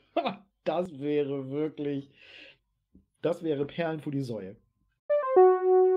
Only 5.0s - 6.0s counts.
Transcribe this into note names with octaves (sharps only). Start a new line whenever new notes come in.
D5
C5
F#4